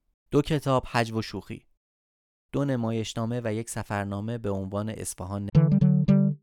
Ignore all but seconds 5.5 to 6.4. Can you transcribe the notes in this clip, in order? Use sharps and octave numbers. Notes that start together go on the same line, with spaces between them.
D3 E3
G3
D3 F#3
D3 G3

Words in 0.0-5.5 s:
دو کتاب حجو و شوخی. دو نمایشنامه و یک سفرنامه به عنوان اصفهان